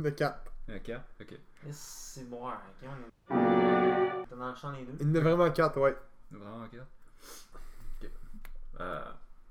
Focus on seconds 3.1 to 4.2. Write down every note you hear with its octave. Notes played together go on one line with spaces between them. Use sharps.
B1 A#2 C#3 F#3 F#4 G4 D5